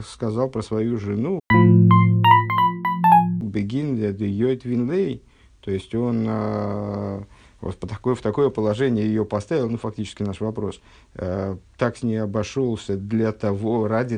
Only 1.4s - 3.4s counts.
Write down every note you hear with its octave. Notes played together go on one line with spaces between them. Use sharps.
A2 F3 B5
C6
A#5
B5
C6
B5
B5
A5
G#5